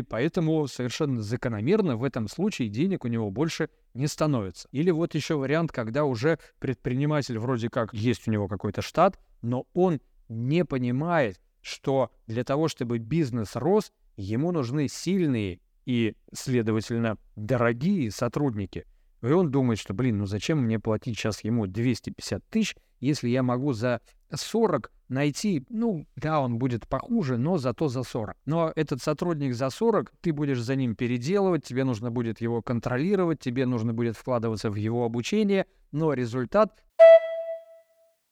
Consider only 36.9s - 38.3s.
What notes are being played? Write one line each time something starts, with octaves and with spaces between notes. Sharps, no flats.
E5